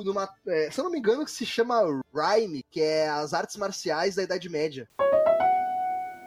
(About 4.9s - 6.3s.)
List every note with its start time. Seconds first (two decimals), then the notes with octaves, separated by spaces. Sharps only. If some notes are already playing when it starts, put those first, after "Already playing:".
4.99 C#5
5.12 D#5
5.26 E5
5.40 F#5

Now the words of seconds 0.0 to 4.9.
numa. é, se eu não me engano, que se chama Rhyme, que é as artes marciais da Idade Média.